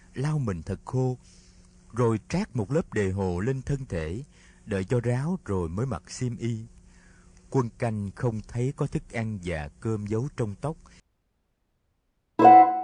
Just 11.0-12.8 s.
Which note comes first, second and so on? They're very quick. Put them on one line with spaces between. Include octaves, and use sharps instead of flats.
E4 C5 F#5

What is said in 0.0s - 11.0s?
lau mình thật khô, rồi trát một lớp đề hồ lên thân thể, đợi cho ráo rồi mới mặc xiêm y. Quân canh không thấy có thức ăn và cơm giấu trong tóc,